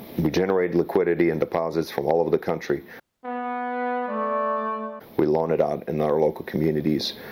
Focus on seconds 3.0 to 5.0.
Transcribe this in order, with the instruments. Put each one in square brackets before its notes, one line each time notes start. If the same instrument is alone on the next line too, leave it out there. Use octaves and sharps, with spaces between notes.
[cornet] B3
[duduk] A3 [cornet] D5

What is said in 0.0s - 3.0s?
we generate liquidity and deposits from all over the country.